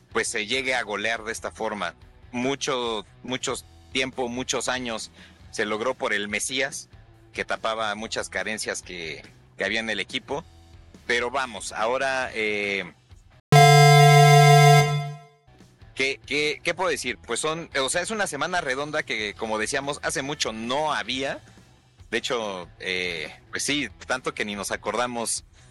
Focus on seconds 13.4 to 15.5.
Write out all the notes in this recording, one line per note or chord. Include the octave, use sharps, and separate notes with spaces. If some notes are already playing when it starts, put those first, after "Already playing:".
D3 F5